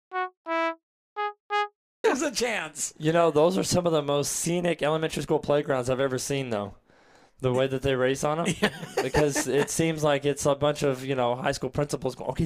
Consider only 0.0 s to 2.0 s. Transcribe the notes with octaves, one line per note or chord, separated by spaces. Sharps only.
F#4
E4
G#4
G#4